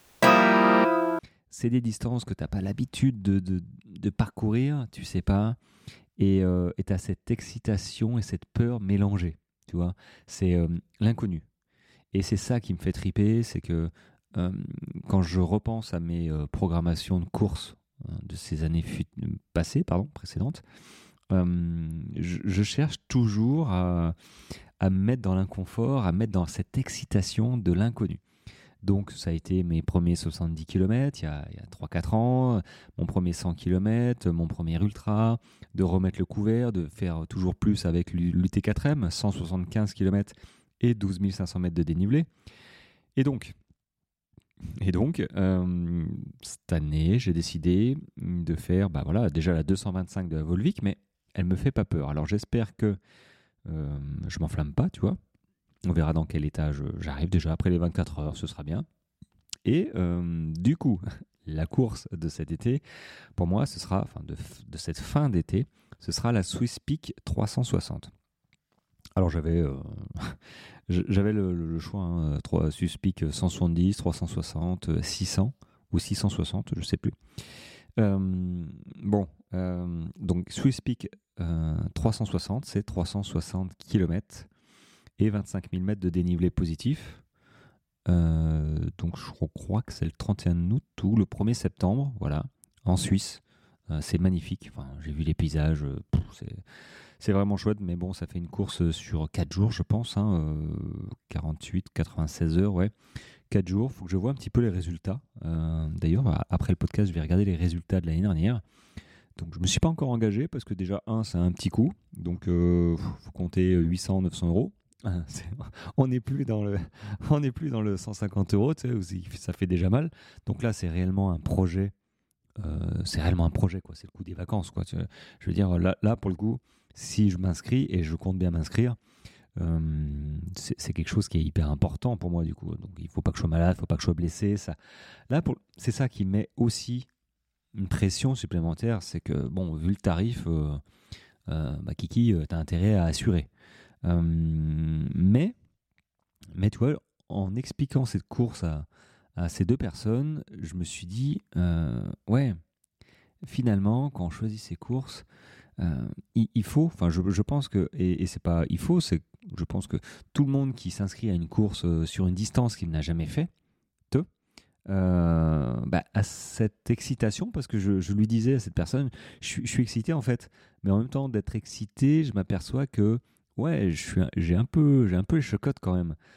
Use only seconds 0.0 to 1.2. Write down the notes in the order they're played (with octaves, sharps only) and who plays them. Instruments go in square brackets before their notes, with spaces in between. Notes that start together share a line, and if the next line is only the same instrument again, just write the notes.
[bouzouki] F3 E4 [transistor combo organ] G3 A#3 [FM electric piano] B5 D#6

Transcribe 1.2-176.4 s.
C'est des distances que tu n'as pas l'habitude de, de, parcourir, tu sais pas. Et euh, tu as cette excitation et cette peur mélangée, tu vois. C'est euh, l'inconnu. Et c'est ça qui me fait triper, c'est que quand je repense à mes programmations de course euh, de ces années passées, pardon, précédentes, euh, je, cherche toujours à, me mettre dans l'inconfort, à mettre dans cette excitation de l'inconnu. Donc ça a été mes premiers 70 km il y a, a 3-4 ans, mon premier 100 km, mon premier ultra, de remettre le couvert, de faire toujours plus avec l'UT4M, 175 km et 12 500 mètres de dénivelé. Et donc, et donc, euh, cette année, j'ai décidé de faire bah voilà, déjà la 225 de la Volvic, mais elle me fait pas peur. Alors j'espère que euh, je m'enflamme pas, tu vois. On verra dans quel état j'arrive déjà après les 24 heures, ce sera bien. Et euh, du coup, la course de cet été, pour moi, ce sera, enfin de, de cette fin d'été, ce sera la Swiss Peak 360. Alors j'avais euh, le, choix hein, 3 Suspic 170, 360, 600 ou 660, je sais plus. Euh, bon, euh, donc Swiss Peak 360, c'est 360 km et 25 000 mètres de dénivelé positif. donc je crois que c'est le 31 août ou le 1er septembre, voilà, en Suisse. C'est magnifique. Enfin, j'ai vu les paysages. c'est vraiment chouette. Mais bon, ça fait une course sur 4 jours, je pense. Hein, 48, 96 heures, ouais. 4 jours. Faut que je vois un petit peu les résultats. D'ailleurs, après le podcast, je vais regarder les résultats de l'année dernière. Donc je me suis pas encore engagé parce que déjà un c'est un petit coup, donc euh, faut compter 800 900 euros. on n'est plus dans le on n'est plus dans le 150 euros, ça fait déjà mal. Donc là c'est réellement un projet, euh, c'est réellement un projet quoi. C'est le coup des vacances quoi. je veux dire là, là pour le coup, si je m'inscris et je compte bien m'inscrire. Euh, c'est quelque chose qui est hyper important pour moi du coup donc il faut pas que je sois malade faut pas que je sois blessé ça là c'est ça qui met aussi une pression supplémentaire, c'est que, bon, vu le tarif, euh, bah, Kiki, tu as intérêt à assurer. mais, mais tu vois, en expliquant cette course à, ces deux personnes, je me suis dit, ouais, finalement, quand on choisit ces courses, il, faut, enfin, je, je, pense que, et, c'est pas il faut, c'est, je pense que tout le monde qui s'inscrit à une course sur une distance qu'il n'a jamais fait, euh, bah, à cette excitation parce que je, lui disais à cette personne, je, suis excité en fait, mais en même temps d'être excité, je m'aperçois que ouais, j'ai un peu, un peu les chocottes quand même.